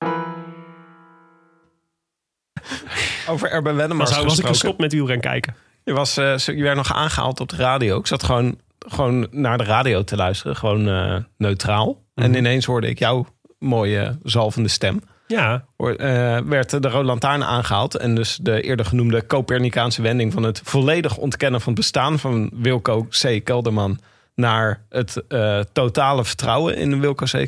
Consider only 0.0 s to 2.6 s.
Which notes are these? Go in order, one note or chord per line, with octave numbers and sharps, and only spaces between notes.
E3 F3 A#4 B4